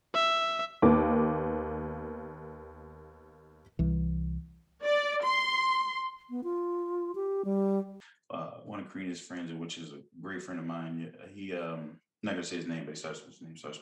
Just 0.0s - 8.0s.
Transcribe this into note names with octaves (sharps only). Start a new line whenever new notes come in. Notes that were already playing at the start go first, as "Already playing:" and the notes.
E5
D#2 A#3 B3 D6
C2 E3
D5
C6
B3
F4
G4
G3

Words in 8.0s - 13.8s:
uh, one of Karina's friends, which is a great friend of mine. He, um, I'm not gonna say his name, but he starts with his name starts